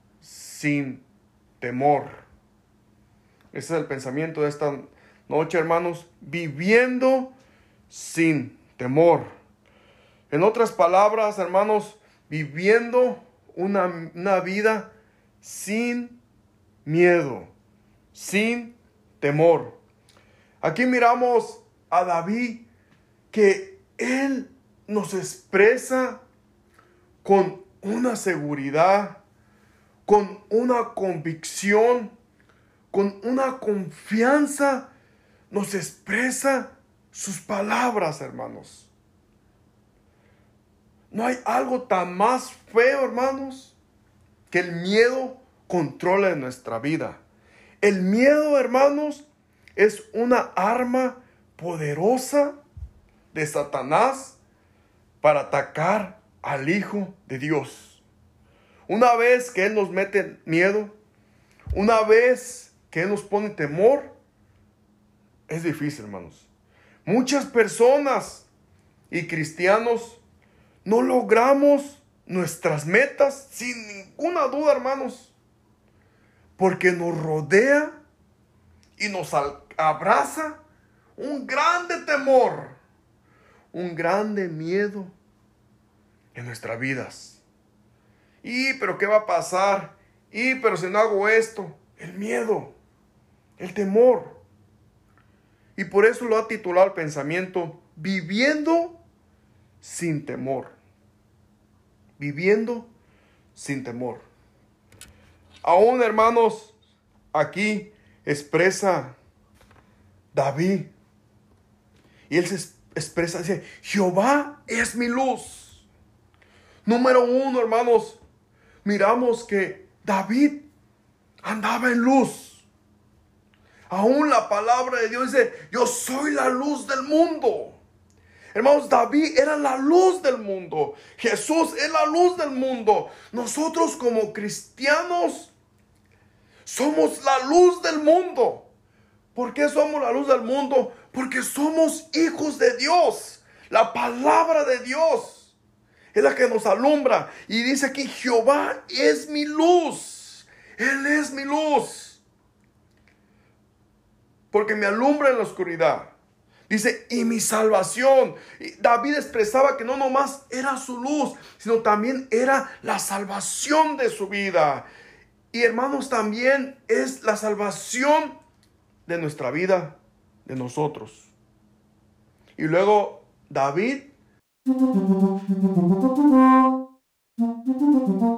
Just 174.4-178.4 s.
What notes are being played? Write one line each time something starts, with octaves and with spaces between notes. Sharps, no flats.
C4
C4
G3
G3
G3
G3
G3
F3
G3
C4
D4
C4
A#3
C4
D4
C4
G3
A#3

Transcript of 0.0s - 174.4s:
sin temor. Ese es el pensamiento de esta noche, hermanos, viviendo sin temor. En otras palabras, hermanos, viviendo una, una vida sin miedo, sin temor. Aquí miramos a David que él nos expresa con una seguridad, con una convicción, con una confianza, nos expresa sus palabras, hermanos. No hay algo tan más feo, hermanos, que el miedo controle nuestra vida. El miedo, hermanos, es una arma poderosa de Satanás para atacar al Hijo de Dios. Una vez que Él nos mete miedo, una vez que Él nos pone temor, es difícil, hermanos. Muchas personas y cristianos no logramos nuestras metas sin ninguna duda, hermanos. Porque nos rodea y nos abraza un grande temor, un grande miedo en nuestras vidas. Y, pero ¿qué va a pasar? Y, pero si no hago esto, el miedo, el temor. Y por eso lo ha titulado el pensamiento, viviendo sin temor viviendo sin temor. Aún, hermanos, aquí expresa David. Y él se expresa, dice, Jehová es mi luz. Número uno, hermanos, miramos que David andaba en luz. Aún la palabra de Dios dice, yo soy la luz del mundo. Hermanos, David era la luz del mundo. Jesús es la luz del mundo. Nosotros como cristianos somos la luz del mundo. ¿Por qué somos la luz del mundo? Porque somos hijos de Dios. La palabra de Dios es la que nos alumbra. Y dice aquí, Jehová es mi luz. Él es mi luz. Porque me alumbra en la oscuridad. Dice, y mi salvación. David expresaba que no nomás era su luz, sino también era la salvación de su vida. Y hermanos, también es la salvación de nuestra vida, de nosotros. Y luego David